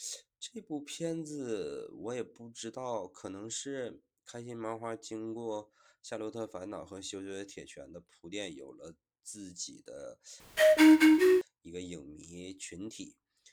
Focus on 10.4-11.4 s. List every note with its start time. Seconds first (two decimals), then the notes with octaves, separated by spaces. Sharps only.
10.58 D#5
10.78 D#4
11.00 D#4
11.19 F#4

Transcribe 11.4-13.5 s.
一个影迷群体。